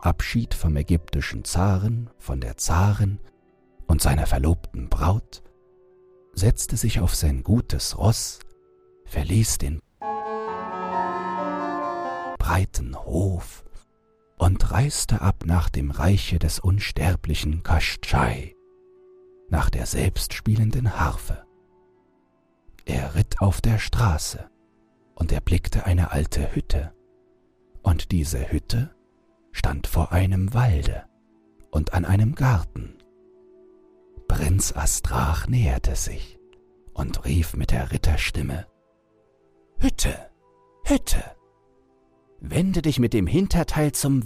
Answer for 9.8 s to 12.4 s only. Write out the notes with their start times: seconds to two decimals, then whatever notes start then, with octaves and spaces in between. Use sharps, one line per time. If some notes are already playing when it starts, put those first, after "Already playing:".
10.02 A3 G#5
10.24 A3
10.47 F#3 A5
10.70 F#3
10.82 A5
10.91 F4 A#5
11.14 F#3
11.37 D4
11.59 F4
11.82 F4
12.04 C4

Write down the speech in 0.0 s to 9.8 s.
Abschied vom ägyptischen Zaren, von der Zarin und seiner verlobten Braut, setzte sich auf sein gutes Ross, verließ den